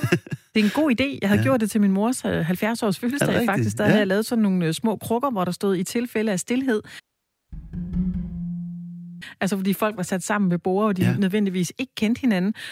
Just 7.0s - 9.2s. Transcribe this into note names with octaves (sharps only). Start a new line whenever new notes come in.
E3
F3
F#3
F3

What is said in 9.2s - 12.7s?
Altså fordi folk var sat sammen ved bord, og de ja. Ja. nødvendigvis ikke kendte hinanden.